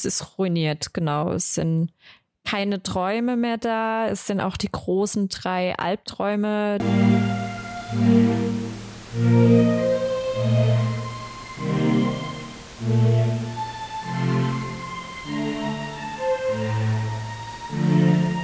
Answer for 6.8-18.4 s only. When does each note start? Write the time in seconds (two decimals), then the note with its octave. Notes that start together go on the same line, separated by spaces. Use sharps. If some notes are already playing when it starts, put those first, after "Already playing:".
Already playing: A2 G3 A#3 F5
7.87 A2 G3 A#3
9.10 A#2 F3 A#3 A#4
9.40 D#5
9.71 C5
10.32 A#2 A3 D#5
10.63 C6
11.55 C3 D#3 G3 A#3
12.78 A#2 A3
13.40 A5
14.00 C3 F3 A3 C6
15.23 D3 A3 A#5
15.53 A#5
15.85 A5
16.15 C5
16.46 A2 A3 A#5
16.77 A#5
17.08 A#5
17.68 D3 F3 A3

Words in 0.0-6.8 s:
ist ruiniert, genau. Es sind keine Träume mehr da. Es sind auch die großen drei Albträume